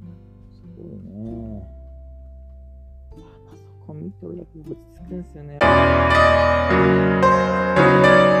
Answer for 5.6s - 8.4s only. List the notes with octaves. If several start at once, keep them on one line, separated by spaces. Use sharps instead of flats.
E2 B2 G#3 C#4 E4 D5
D5
D#5
C#3 F#3 A#3
C5
C#3 F#3 B3 D#4 C#5
D5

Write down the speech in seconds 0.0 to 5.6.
すごいね。見てるだけ落ち着くんですよね。